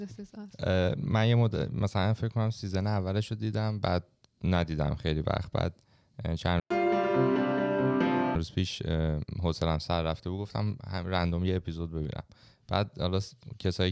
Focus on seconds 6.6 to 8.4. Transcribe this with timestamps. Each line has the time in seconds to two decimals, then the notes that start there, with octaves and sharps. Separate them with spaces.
6.70 G3 F4
6.92 G3
7.03 F4
7.14 C3
7.35 G3 D4
7.58 G3
7.78 C3
8.00 F3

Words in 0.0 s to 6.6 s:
this is us. اه، من یه مدت مثلا فکر کنم season اولش رو دیدم بعد ندیدم خیلی وقت بعد چند